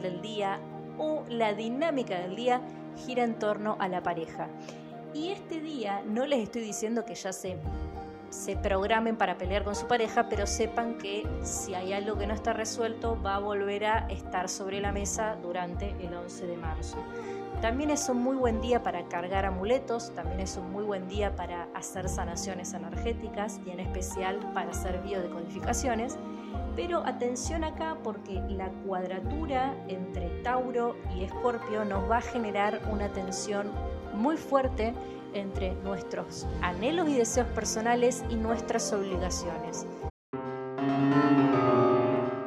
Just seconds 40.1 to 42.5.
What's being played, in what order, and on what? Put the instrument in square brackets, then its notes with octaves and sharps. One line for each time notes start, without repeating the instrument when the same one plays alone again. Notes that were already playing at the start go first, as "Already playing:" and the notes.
[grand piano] C3
C#3
C#3
C#3
D3
C#3
C3
B2
A#2
B2
C3